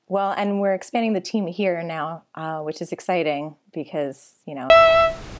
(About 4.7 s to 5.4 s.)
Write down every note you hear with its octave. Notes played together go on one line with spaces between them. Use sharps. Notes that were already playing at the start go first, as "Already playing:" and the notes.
Already playing: E5